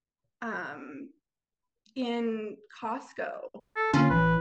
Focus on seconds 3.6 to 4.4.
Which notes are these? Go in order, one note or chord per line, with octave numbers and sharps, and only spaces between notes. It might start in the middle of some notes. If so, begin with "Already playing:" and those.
A4
D3 A#3 C#4 F4
A1 E3 B4